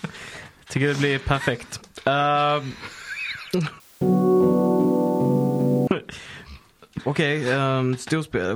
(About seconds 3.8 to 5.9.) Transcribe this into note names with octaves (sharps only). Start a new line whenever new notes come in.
D3 F#3 B3 F#4
E3 B3 D4
E3 B3 D4
C#3 G3 B3
C#3 G3 B3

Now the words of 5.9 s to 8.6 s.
Okej, um, storspel.